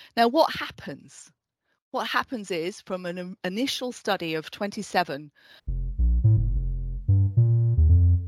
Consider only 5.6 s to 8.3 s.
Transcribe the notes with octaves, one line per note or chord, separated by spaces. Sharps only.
F1
A#1
A2
F#1
F1
G2
A#2
D#2
F2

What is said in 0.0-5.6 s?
Now what happens? What happens is from an initial study of 27